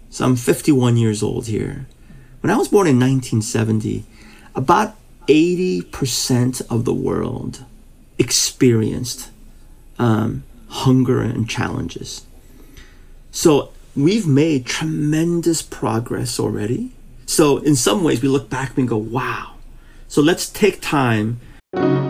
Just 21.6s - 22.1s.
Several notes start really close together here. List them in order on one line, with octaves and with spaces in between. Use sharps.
F#3 F#4 C#3 D#4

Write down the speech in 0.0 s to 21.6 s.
so I'm 51 years old here. When I was born in 1970, about 80% of the world experienced um, hunger and challenges. So we've made tremendous progress already. So in some ways, we look back and go, wow. So let's take time